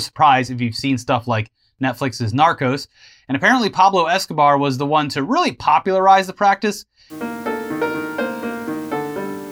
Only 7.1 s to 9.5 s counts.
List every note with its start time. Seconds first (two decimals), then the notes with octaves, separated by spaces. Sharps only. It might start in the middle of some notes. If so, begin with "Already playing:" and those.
Already playing: D#3
7.21 A#3
7.45 A#3 A4
7.70 D#3
7.82 A#4
7.94 D#3
8.18 A#3 C5
8.43 A#3
8.67 D#3
8.91 D3 A4
9.16 G3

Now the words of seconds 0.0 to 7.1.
surprise if you've seen stuff like Netflix's Narcos. And apparently, Pablo Escobar was the one to really popularize the practice.